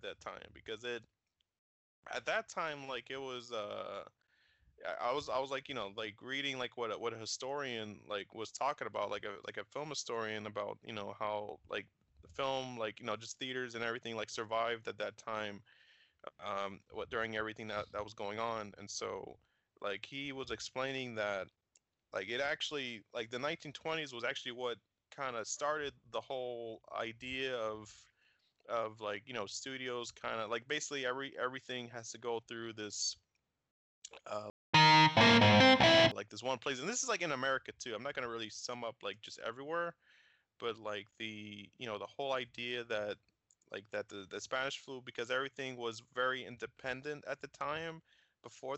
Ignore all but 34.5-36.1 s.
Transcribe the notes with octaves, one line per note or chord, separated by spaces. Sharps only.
D#3
A2 A#3
G#2
C4
B1 E4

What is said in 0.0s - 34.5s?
that time because it at that time like it was uh I was I was like you know like reading like what a, what a historian like was talking about like a like a film historian about you know how like the film like you know just theaters and everything like survived at that time um what during everything that that was going on. And so like he was explaining that like it actually like the 1920s was actually what kind of started the whole idea of of like you know studios kind of like basically every everything has to go through this uh